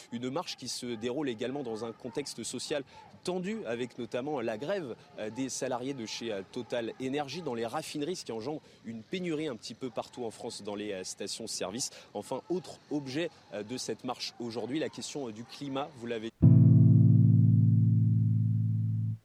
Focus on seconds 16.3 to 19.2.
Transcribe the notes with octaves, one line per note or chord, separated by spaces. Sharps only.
A2 C3 E3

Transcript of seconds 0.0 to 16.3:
Une marche qui se déroule également dans un contexte social tendu, avec notamment la grève des salariés de chez Total Énergie dans les ce qui engendre une pénurie un petit peu partout en France dans les euh, stations-service. Enfin, autre objet euh, de cette marche aujourd'hui, la question euh, du climat, vous l'avez